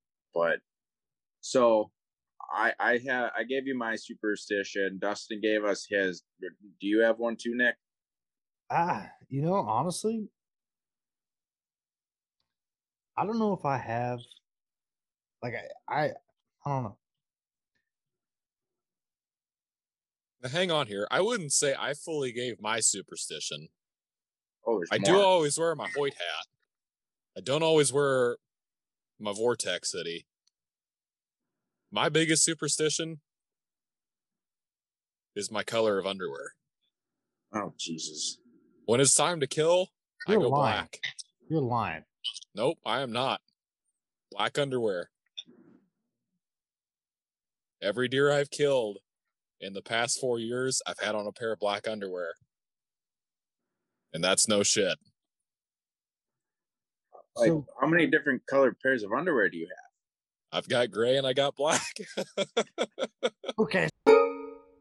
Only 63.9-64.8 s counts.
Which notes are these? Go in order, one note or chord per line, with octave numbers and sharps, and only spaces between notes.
C#4 A4 A#4 D#6 C#7 D7